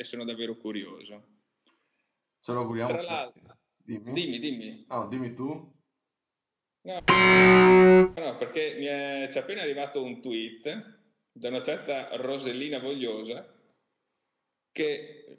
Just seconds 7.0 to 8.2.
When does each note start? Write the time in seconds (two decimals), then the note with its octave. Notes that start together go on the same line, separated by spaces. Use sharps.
7.09 F#3 C6